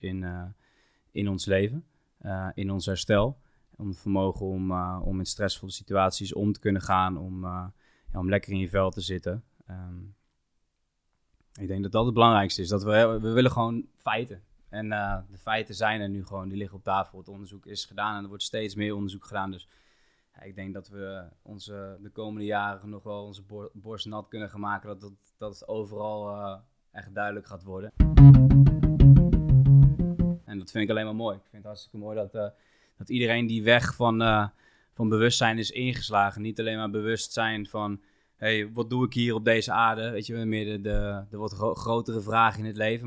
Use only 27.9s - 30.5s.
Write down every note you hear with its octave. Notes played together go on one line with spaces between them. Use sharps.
D#3
C#3
C3
C#3
D#3
D#3
C#3
F3
D#3
C3
C#3
D#3
F3
F3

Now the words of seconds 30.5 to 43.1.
En dat vind ik alleen maar mooi. Ik vind het hartstikke mooi dat, dat iedereen die weg van van bewustzijn is ingeslagen. Niet alleen maar bewustzijn van, hey, wat doe ik hier op deze aarde? Weet je, meer de, de, de wat grotere vragen in het leven.